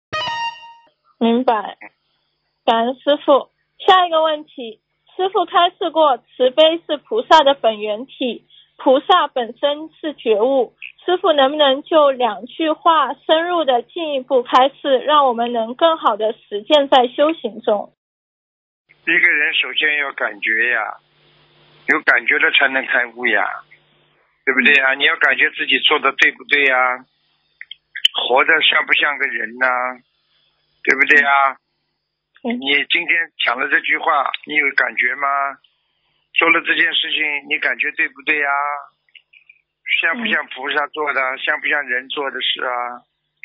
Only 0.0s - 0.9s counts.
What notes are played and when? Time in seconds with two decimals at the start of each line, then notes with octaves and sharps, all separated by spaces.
0.14 D#5
0.21 B5
0.28 A#5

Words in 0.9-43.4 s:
明白。感恩师傅。下一个问题，师傅开示过，慈悲是菩萨的本源体，菩萨本身是觉悟。师傅能不能就两句话深入的进一步开示，让我们能更好的实践在修行中？一个人首先要感觉呀，有感觉了才能开悟呀，对不对呀？你要感觉自己做的对不对呀？活得像不像个人呐、对不对呀？嗯你今天讲了这句话，你有感觉吗？做了这件事情，你感觉对不对呀？像不像菩萨做的？像不像人做的事啊？